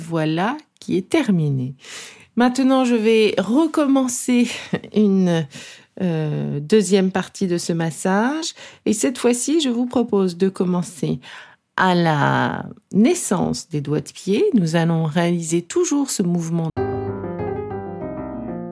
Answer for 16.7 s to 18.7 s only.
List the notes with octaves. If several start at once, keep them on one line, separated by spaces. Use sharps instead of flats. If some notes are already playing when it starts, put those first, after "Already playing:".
G#1 G4
G#1
G2
F3
G#1 G#4
G4
G#1 G#4
G2 G4
F3
C2 D#4
C2
A#2
F3